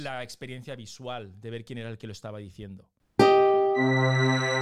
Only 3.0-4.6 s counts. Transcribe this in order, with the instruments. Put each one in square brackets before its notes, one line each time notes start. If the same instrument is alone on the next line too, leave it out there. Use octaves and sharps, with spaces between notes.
[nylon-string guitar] G4 D#5
[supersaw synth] C3 B6